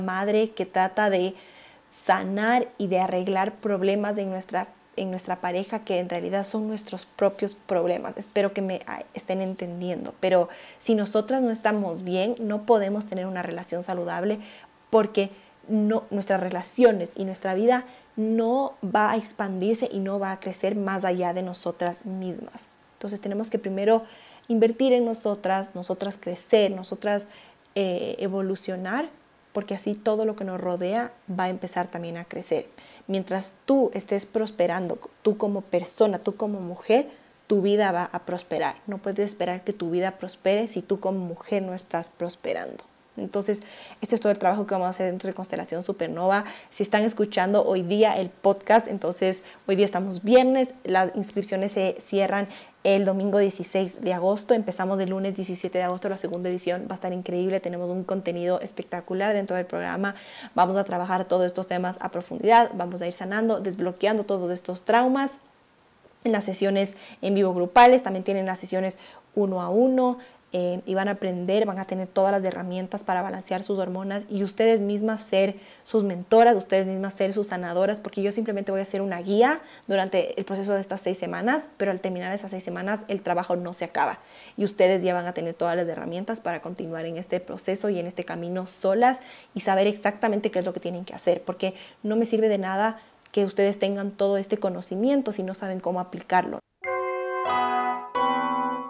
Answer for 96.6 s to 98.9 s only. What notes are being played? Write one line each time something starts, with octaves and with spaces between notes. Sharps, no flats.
F#4 C5 C7
F#3 B3 G#4 E5 B5 D#6
E2 C4 B4 B5 C#6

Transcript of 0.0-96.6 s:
madre que trata de sanar y de arreglar problemas en nuestra en nuestra pareja que en realidad son nuestros propios problemas. Espero que me estén entendiendo. Pero si nosotras no estamos bien, no podemos tener una relación saludable porque no, nuestras relaciones y nuestra vida no va a expandirse y no va a crecer más allá de nosotras mismas. Entonces tenemos que primero invertir en nosotras, nosotras crecer, nosotras eh, evolucionar, porque así todo lo que nos rodea va a empezar también a crecer. Mientras tú estés prosperando, tú como persona, tú como mujer, tu vida va a prosperar. No puedes esperar que tu vida prospere si tú como mujer no estás prosperando. Entonces, este es todo el trabajo que vamos a hacer dentro de Constelación Supernova. Si están escuchando hoy día el podcast, entonces hoy día estamos viernes, las inscripciones se cierran el domingo 16 de agosto, empezamos el lunes 17 de agosto la segunda edición, va a estar increíble, tenemos un contenido espectacular dentro del programa, vamos a trabajar todos estos temas a profundidad, vamos a ir sanando, desbloqueando todos estos traumas en las sesiones en vivo grupales, también tienen las sesiones uno a uno, eh, y van a aprender, van a tener todas las herramientas para balancear sus hormonas y ustedes mismas ser sus mentoras, ustedes mismas ser sus sanadoras, porque yo simplemente voy a ser una guía durante el proceso de estas seis semanas, pero al terminar esas seis semanas el trabajo no se acaba. Y ustedes ya van a tener todas las herramientas para continuar en este proceso y en este camino solas y saber exactamente qué es lo que tienen que hacer, porque no me sirve de nada que ustedes tengan todo este conocimiento si no saben cómo aplicarlo.